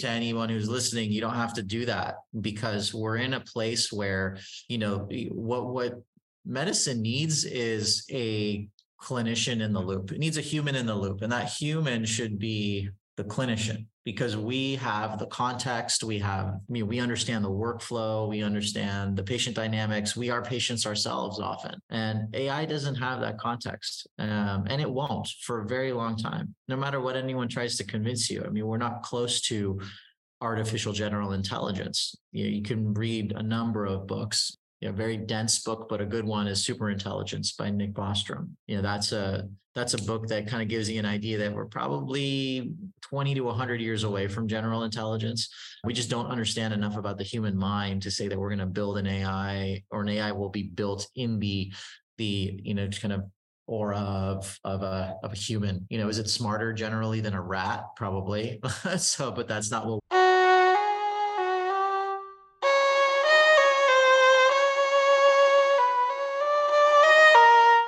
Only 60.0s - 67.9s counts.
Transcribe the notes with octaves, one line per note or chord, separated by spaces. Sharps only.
F#4
G#4
F#4
G4
C#5
D#5
C#5
C5
C#5
B4
C#5
D5
D5
D#5
A#4